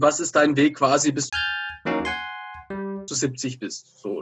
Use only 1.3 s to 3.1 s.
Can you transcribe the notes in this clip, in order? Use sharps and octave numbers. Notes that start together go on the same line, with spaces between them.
G#5 F6 G6 A6
E3 F#3 A#3 C#4 D#4
F#5 G#5 C6
G3